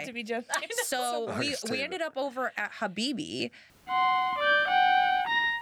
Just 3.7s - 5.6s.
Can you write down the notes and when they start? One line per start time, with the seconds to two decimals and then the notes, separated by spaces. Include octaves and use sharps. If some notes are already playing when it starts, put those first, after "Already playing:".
3.88 F#5 C6
4.39 D5 G6
4.68 F#5 G5
5.27 A#5 A#6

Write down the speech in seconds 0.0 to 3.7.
it to be just. so we, August we ended up over at Habibi,